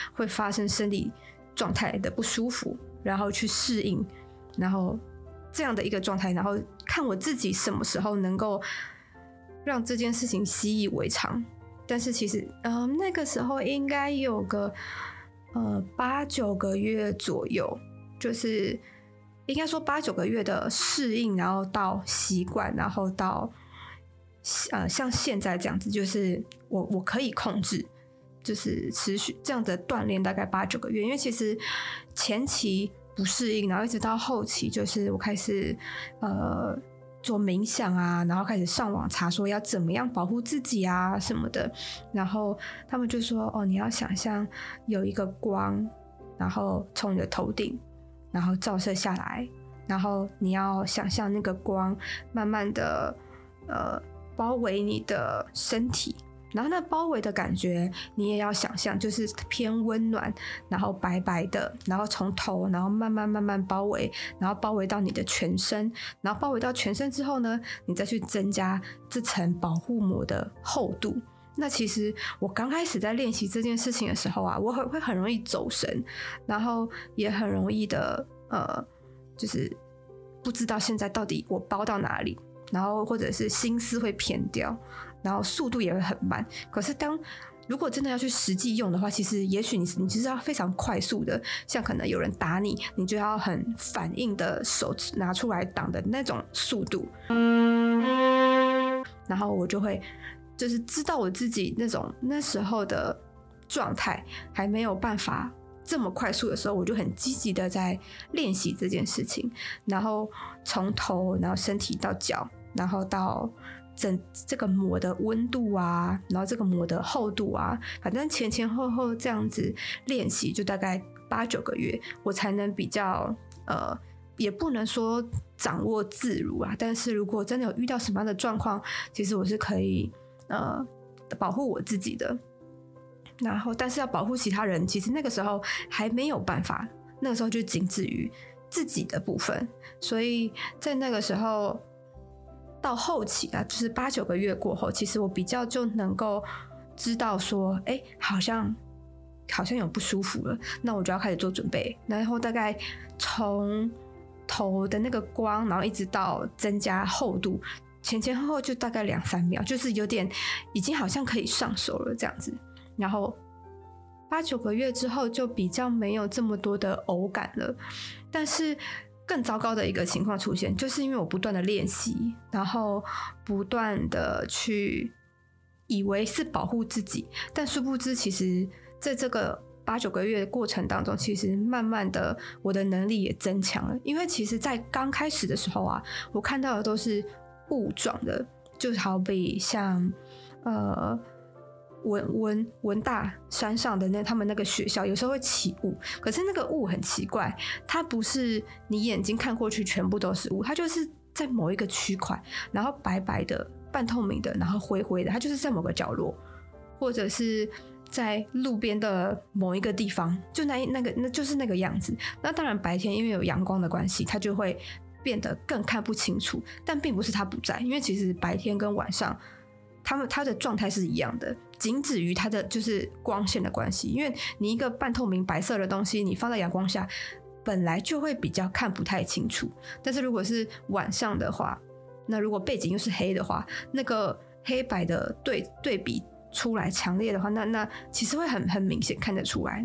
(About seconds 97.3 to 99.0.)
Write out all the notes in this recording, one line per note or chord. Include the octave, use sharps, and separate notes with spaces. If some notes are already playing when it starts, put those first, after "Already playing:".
Already playing: A#3
C4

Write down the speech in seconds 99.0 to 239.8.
然后我就会就是知道我自己那种那时候的状态还没有办法这么快速的时候，我就很积极的在练习这件事情。然后从头，然后身体到脚，然后到。整这个膜的温度啊，然后这个膜的厚度啊，反正前前后后这样子练习，就大概八九个月，我才能比较呃，也不能说掌握自如啊。但是如果真的有遇到什么样的状况，其实我是可以呃保护我自己的。然后，但是要保护其他人，其实那个时候还没有办法，那个时候就仅止于自己的部分。所以在那个时候。到后期啊，就是八九个月过后，其实我比较就能够知道说，哎、好像好像有不舒服了，那我就要开始做准备。然后大概从头的那个光，然后一直到增加厚度，前前后后就大概两三秒，就是有点已经好像可以上手了这样子。然后八九个月之后，就比较没有这么多的偶感了，但是。更糟糕的一个情况出现，就是因为我不断的练习，然后不断的去以为是保护自己，但殊不知，其实在这个八九个月的过程当中，其实慢慢的我的能力也增强了。因为其实，在刚开始的时候啊，我看到的都是雾状的，就好比像呃。文文文大山上的那他们那个学校有时候会起雾，可是那个雾很奇怪，它不是你眼睛看过去全部都是雾，它就是在某一个区块，然后白白的、半透明的，然后灰灰的，它就是在某个角落，或者是在路边的某一个地方，就那那个那就是那个样子。那当然白天因为有阳光的关系，它就会变得更看不清楚，但并不是它不在，因为其实白天跟晚上。他们它的状态是一样的，仅止于它的就是光线的关系。因为你一个半透明白色的东西，你放在阳光下，本来就会比较看不太清楚。但是如果是晚上的话，那如果背景又是黑的话，那个黑白的对对比出来强烈的话，那那其实会很很明显看得出来。